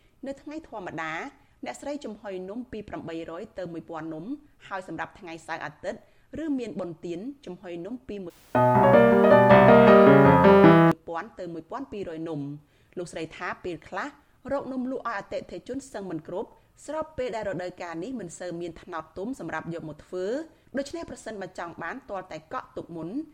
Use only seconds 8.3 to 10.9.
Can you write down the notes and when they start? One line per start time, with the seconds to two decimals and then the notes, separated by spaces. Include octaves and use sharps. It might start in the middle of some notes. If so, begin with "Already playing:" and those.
8.55 B2 D#5
8.75 C2
8.83 C#5
8.93 A#3 D5
9.12 G3
9.24 D#5
9.31 B2 D5
9.49 C2 D5
9.68 A#3 D#5
9.87 G3 D#5
10.06 C#3
10.25 F2
10.44 G3
10.64 E3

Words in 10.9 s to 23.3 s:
1000ទៅ 1200នំ លោកស្រីថាពេលខ្លះរកនំលក់ឲ្យអតិថិជនសឹងមិនគ្រប់ស្របពេលដែលរដូវកាលនេះមិនសូវមានថ្នោតទុំសម្រាប់យកមកធ្វើដូច្នេះប្រសិនបើចង់បានទាល់តែកក់ទុកមុន